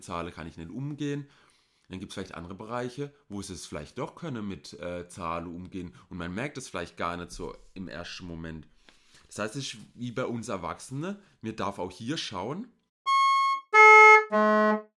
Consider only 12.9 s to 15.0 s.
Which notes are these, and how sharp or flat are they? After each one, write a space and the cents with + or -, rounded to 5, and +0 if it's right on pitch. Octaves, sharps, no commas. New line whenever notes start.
C#6 -30
A4 -35
G#3 +45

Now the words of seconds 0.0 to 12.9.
Zahlen kann ich nicht umgehen. Dann gibt es vielleicht andere Bereiche, wo sie es vielleicht doch können mit äh, Zahlen umgehen und man merkt es vielleicht gar nicht so im ersten Moment. Das heißt, es ist wie bei uns Erwachsene, mir darf auch hier schauen,